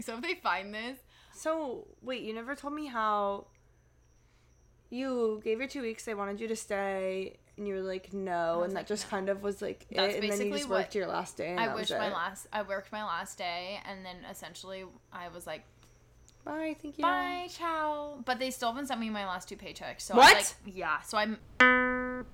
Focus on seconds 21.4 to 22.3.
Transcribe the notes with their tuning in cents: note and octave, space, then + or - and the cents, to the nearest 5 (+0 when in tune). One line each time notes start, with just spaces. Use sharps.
B3 +30